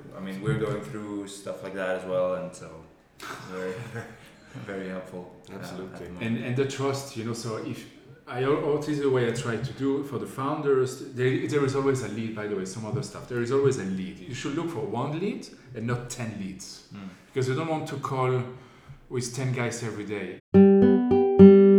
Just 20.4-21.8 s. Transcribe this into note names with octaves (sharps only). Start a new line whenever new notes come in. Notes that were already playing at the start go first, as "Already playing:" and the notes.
G3
B3
G4
G3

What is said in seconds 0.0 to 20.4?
I mean, we're going through stuff like that as well, and so very, very helpful. uh, Absolutely. the moment. And and the trust, you know. So if I al- what is the way I try to do for the founders. There, there is always a lead, by the way. Some other stuff. There is always a lead. You should look for one lead and not ten leads Mm. because you don't want to call with ten guys every day.